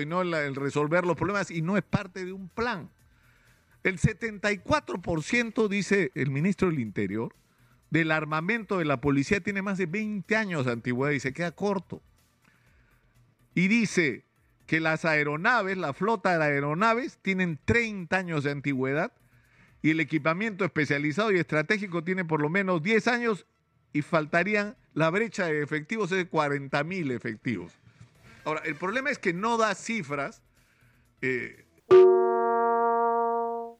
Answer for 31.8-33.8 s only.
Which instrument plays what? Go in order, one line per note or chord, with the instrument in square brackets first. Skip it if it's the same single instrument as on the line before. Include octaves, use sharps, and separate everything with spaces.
[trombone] A#3 [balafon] F#4